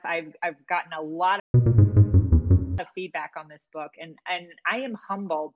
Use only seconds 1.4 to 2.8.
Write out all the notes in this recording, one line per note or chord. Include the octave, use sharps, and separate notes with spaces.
B2
A#2
G#2
G#2
F#2
E2
F#2